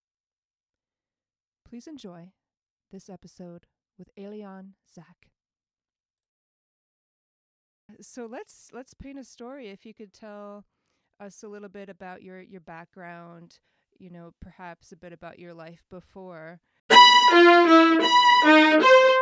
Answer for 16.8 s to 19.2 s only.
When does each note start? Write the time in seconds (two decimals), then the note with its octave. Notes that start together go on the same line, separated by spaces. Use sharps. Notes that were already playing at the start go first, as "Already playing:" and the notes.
16.92 B5
17.33 F4
17.69 E4
18.03 B5
18.47 D#4
18.83 C5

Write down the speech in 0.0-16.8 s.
Please enjoy this episode with Elian Zach. So let's let's paint a story. If you could tell us a little bit about your your background, you know, perhaps a bit about your life before